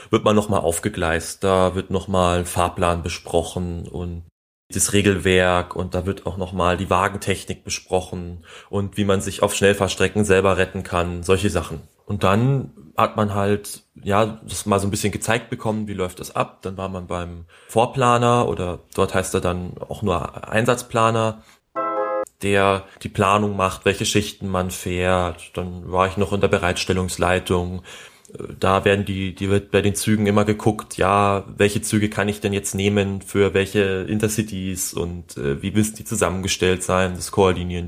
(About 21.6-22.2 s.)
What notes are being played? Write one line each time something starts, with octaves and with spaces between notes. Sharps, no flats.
G#3 E4 C5 E5
G#4 C5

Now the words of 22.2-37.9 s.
der die Planung macht, welche Schichten man fährt. Dann war ich noch in der Bereitstellungsleitung da werden die, die wird bei den Zügen immer geguckt, ja, welche Züge kann ich denn jetzt nehmen für welche Intercities und äh, wie müssen die zusammengestellt sein, das koordinieren